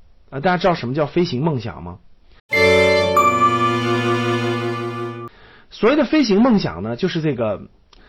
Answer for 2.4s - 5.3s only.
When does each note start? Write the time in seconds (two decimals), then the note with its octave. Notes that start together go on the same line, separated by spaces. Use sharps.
2.53 F#2 A4 D5 C7
3.17 A#2 B3 F4 D6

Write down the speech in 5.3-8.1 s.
所谓的飞行梦想呢，就是这个，